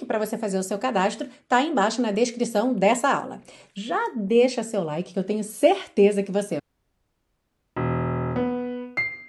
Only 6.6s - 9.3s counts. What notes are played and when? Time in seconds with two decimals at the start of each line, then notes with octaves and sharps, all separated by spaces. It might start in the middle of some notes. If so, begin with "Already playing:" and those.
7.76 E1
8.36 B3
8.97 C7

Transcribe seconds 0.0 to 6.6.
para você fazer o seu cadastro está embaixo na descrição dessa aula. Já deixa seu like que eu tenho certeza que você